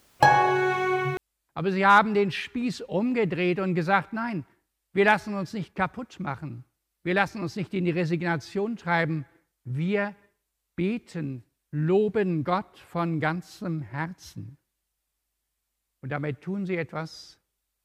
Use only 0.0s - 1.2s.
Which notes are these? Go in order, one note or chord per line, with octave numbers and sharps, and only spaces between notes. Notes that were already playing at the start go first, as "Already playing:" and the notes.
C#3 F#4 G#5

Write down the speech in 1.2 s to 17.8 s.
Aber sie haben den Spieß umgedreht und gesagt, nein, wir lassen uns nicht kaputt machen. Wir lassen uns nicht in die Resignation treiben. Wir beten, loben Gott von ganzem Herzen. Und damit tun sie etwas,